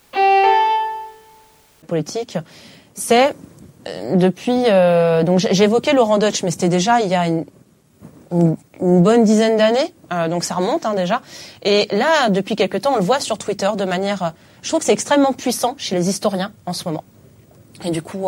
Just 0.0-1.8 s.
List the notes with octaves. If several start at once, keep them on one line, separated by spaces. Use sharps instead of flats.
G4
A4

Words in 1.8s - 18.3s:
politique, c'est euh, depuis donc évoqué Laurent Deutsch, mais c'était déjà il y a une, bonne dizaine d'années, donc ça remonte hein, déjà. Et là, depuis quelque temps, on le voit sur Twitter de manière, je trouve que c'est extrêmement puissant chez les historiens en ce moment. Et du coup,